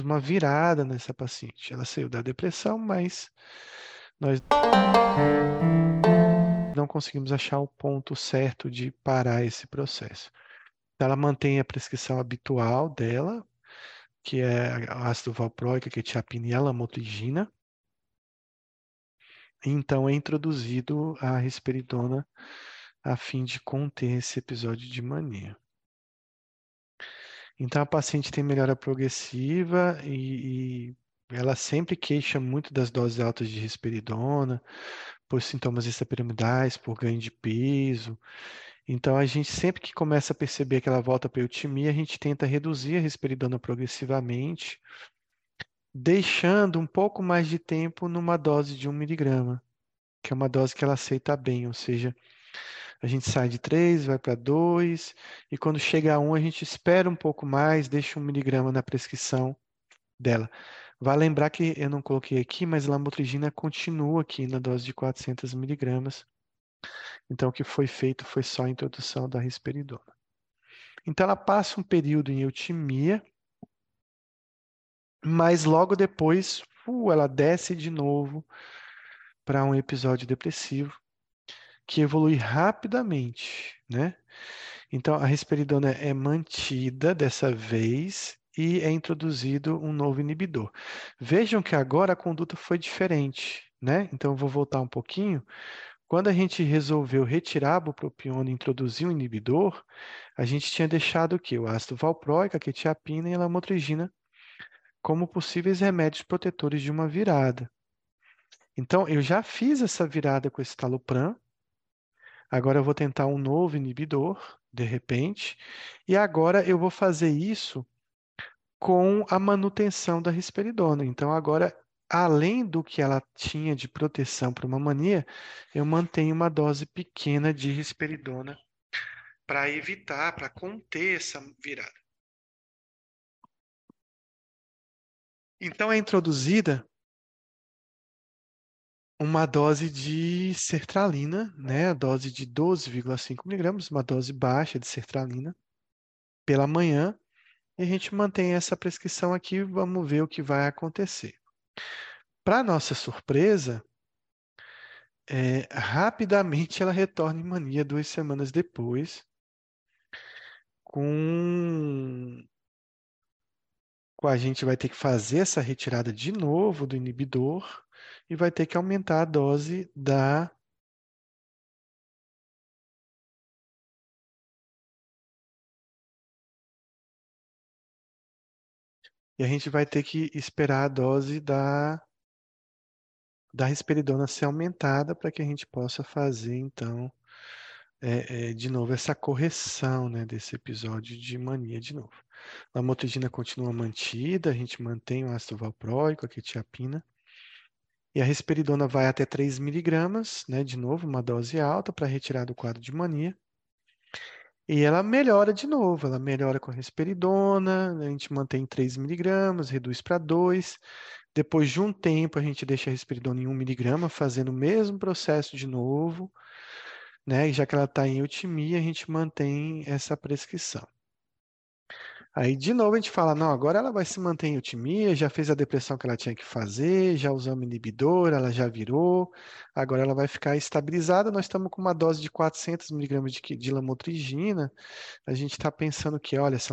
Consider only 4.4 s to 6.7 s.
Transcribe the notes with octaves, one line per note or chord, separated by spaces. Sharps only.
D4
A#3
G3 C4
A#3
D3
E3
F3 A3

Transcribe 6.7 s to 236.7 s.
não conseguimos achar o ponto certo de parar esse processo. Ela mantém a prescrição habitual dela, que é ácido valproico, quetiapina e lamotrigina. Então é introduzido a risperidona a fim de conter esse episódio de mania. Então a paciente tem melhora progressiva e, e ela sempre queixa muito das doses altas de risperidona, por sintomas extrapiramidais, por ganho de peso. Então, a gente sempre que começa a perceber que ela volta para a eutimia, a gente tenta reduzir a risperidona progressivamente, deixando um pouco mais de tempo numa dose de 1 miligrama, que é uma dose que ela aceita bem, ou seja, a gente sai de 3, vai para 2, e quando chega a 1, a gente espera um pouco mais, deixa 1 miligrama na prescrição dela. Vai lembrar que eu não coloquei aqui, mas lamotrigina continua aqui na dose de 400 miligramas. Então, o que foi feito foi só a introdução da risperidona. Então, ela passa um período em eutimia, mas logo depois, uh, ela desce de novo para um episódio depressivo que evolui rapidamente, né? Então, a risperidona é mantida dessa vez e é introduzido um novo inibidor. Vejam que agora a conduta foi diferente, né? Então, eu vou voltar um pouquinho. Quando a gente resolveu retirar a bupropiona e introduzir um inibidor, a gente tinha deixado o quê? O ácido valproico, a quetiapina e a lamotrigina como possíveis remédios protetores de uma virada. Então, eu já fiz essa virada com esse talopram, agora eu vou tentar um novo inibidor, de repente, e agora eu vou fazer isso com a manutenção da risperidona. Então, agora além do que ela tinha de proteção para uma mania, eu mantenho uma dose pequena de risperidona para evitar, para conter essa virada. Então é introduzida uma dose de sertralina, né, a dose de 12,5 miligramas, uma dose baixa de sertralina pela manhã, e a gente mantém essa prescrição aqui, vamos ver o que vai acontecer. Para nossa surpresa, é, rapidamente ela retorna em mania duas semanas depois, com, com a gente vai ter que fazer essa retirada de novo do inibidor e vai ter que aumentar a dose da E a gente vai ter que esperar a dose da da risperidona ser aumentada para que a gente possa fazer, então, é, é, de novo, essa correção né, desse episódio de mania de novo. A lamotrigina continua mantida, a gente mantém o ácido valproico, a quetiapina, e a risperidona vai até 3 miligramas, né, de novo, uma dose alta para retirar do quadro de mania. E ela melhora de novo, ela melhora com a risperidona, a gente mantém 3 miligramas, reduz para 2, depois de um tempo, a gente deixa a risperidona em 1 miligrama, fazendo o mesmo processo de novo, né? E já que ela está em eutimia, a gente mantém essa prescrição. Aí, de novo, a gente fala, não, agora ela vai se manter em eutimia, já fez a depressão que ela tinha que fazer, já usamos inibidor, ela já virou, agora ela vai ficar estabilizada, nós estamos com uma dose de 400 miligramas de, de lamotrigina, a gente está pensando que, olha, essa